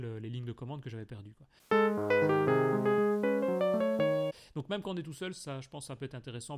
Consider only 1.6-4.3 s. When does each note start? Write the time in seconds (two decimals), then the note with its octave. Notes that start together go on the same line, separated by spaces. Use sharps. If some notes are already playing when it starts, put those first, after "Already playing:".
1.71 G#3 A4
1.97 G#2
2.10 B4
2.22 D#3
2.29 G4
2.47 C3 G#4
2.73 G#3
2.86 G#4
2.98 G#3
3.23 C#4 B4
3.42 C5
3.48 F#3
3.61 D5
3.74 A3
3.80 C#5
3.99 D#3 C#5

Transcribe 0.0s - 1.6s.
les lignes de commande que j'avais perdues.